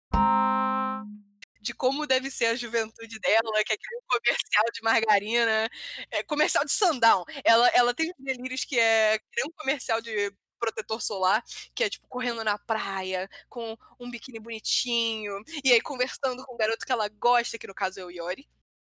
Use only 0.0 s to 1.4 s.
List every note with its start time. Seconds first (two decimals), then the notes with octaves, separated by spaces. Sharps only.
0.13 G#3 C4 A#5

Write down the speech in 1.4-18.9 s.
de como deve ser a juventude dela, que é aquele comercial de margarina, é, comercial de sundown. Ela, ela tem uns delírios que é, que é um comercial de protetor solar, que é tipo correndo na praia, com um biquíni bonitinho, e aí conversando com o garoto que ela gosta, que no caso é o Yori.